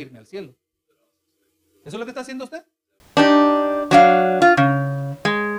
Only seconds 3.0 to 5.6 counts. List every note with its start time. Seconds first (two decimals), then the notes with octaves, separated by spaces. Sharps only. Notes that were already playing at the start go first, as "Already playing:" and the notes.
3.17 D4 D#4 G4
3.91 F#3 D4 F5
4.42 F4
4.57 C#3
5.25 G#3